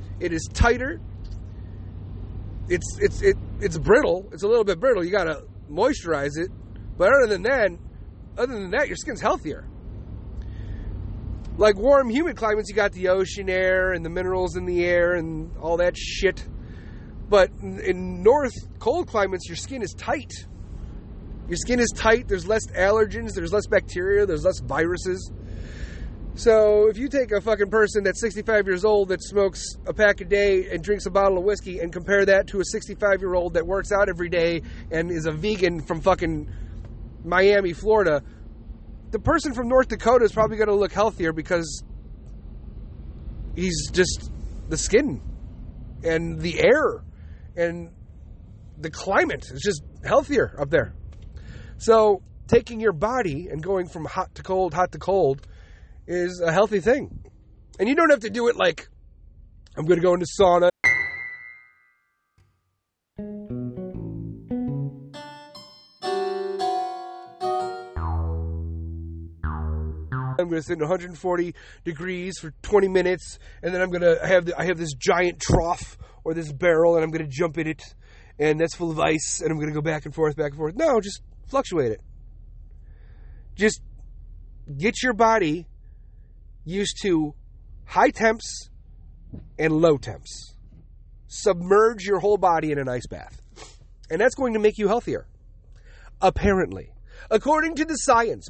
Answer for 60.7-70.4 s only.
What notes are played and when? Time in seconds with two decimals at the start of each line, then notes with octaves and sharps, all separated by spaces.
60.84 B6 C7
63.19 G#3
63.50 B2
63.77 F#3
63.94 A1
64.51 B3
64.68 C#3
65.14 D4
65.55 C6
66.02 G3 D4 F#4 D5
66.59 F4 B4 C#5 F#5
67.41 F#4 D#5
67.60 A#4
67.96 E2
69.43 D#2
70.12 C3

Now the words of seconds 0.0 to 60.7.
it is tighter, it's it's it, it's brittle. It's a little bit brittle. You gotta moisturize it, but other than that, other than that, your skin's healthier. Like warm, humid climates, you got the ocean air and the minerals in the air and all that shit. But in north, cold climates, your skin is tight. Your skin is tight, there's less allergens, there's less bacteria, there's less viruses. So if you take a fucking person that's 65 years old that smokes a pack a day and drinks a bottle of whiskey and compare that to a 65 year old that works out every day and is a vegan from fucking Miami, Florida, the person from North Dakota is probably going to look healthier because he's just the skin and the air and the climate is just healthier up there. So taking your body and going from hot to cold, hot to cold is a healthy thing. And you don't have to do it like I'm going to go into sauna.